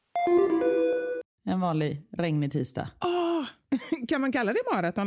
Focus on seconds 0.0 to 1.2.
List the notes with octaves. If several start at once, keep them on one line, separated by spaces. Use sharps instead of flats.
F5
F4
G4
E4
B4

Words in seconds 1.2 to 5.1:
En vanlig regnig tisdag. Åh, kan man kalla det maraton?